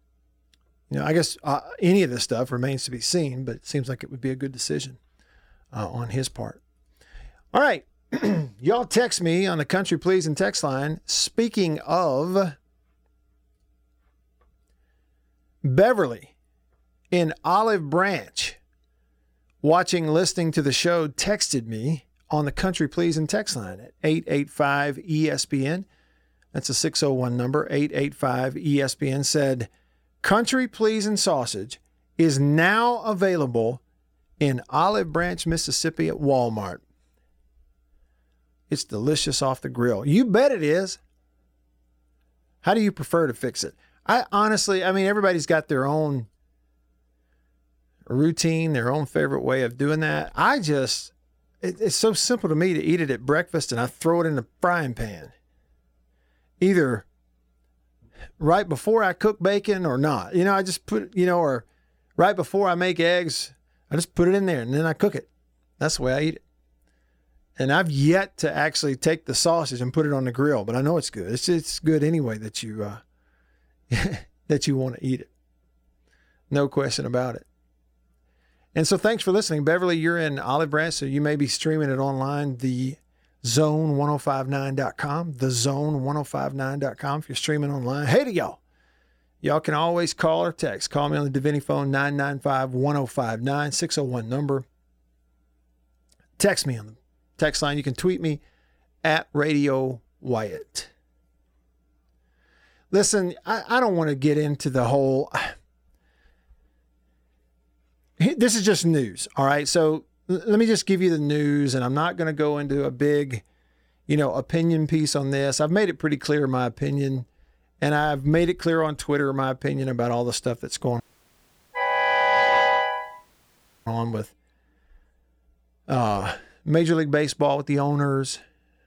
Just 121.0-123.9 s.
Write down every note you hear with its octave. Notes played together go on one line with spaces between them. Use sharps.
B4 C#5 D#5 G5 G#5 B5